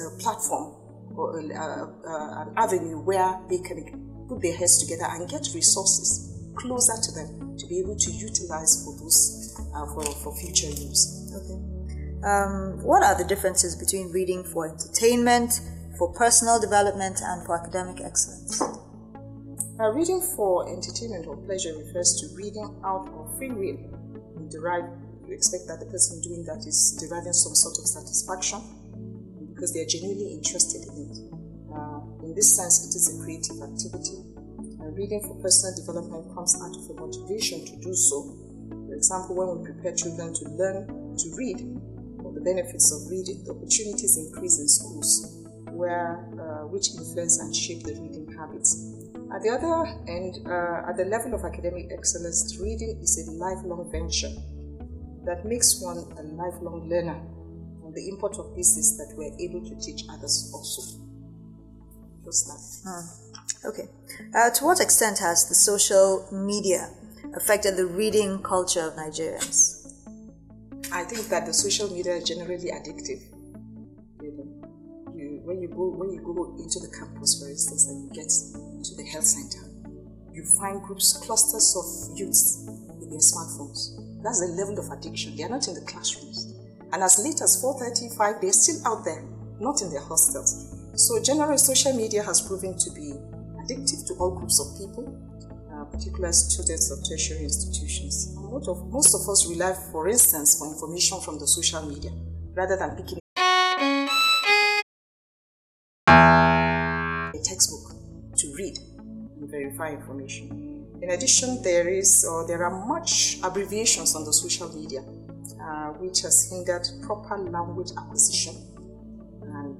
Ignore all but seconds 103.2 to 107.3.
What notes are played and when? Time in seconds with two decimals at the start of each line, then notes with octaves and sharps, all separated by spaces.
103.37 F#4
103.79 C#4
104.08 E6
104.46 G#4
106.08 E2